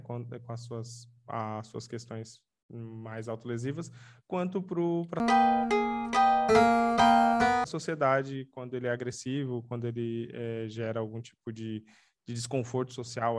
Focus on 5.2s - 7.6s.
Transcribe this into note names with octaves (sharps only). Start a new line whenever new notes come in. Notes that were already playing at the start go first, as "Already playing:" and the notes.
Already playing: A#3
B4 D#5 G5
G#4
B4 D#5 G5
A3
A#3 G#4
A#3 B4 D#5 G5
B3 A#4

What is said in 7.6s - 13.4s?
a sociedade, quando ele é agressivo, quando ele é, gera algum tipo de, de desconforto social